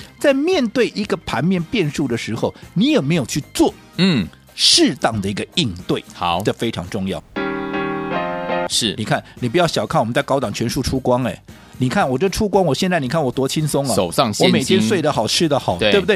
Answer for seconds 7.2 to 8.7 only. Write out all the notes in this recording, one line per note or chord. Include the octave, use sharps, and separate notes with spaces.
D#3 G3 C#4
D#3 G3 C#4
F3 C4 F4 C5 D#5
F3 C4 F4 C5 D#5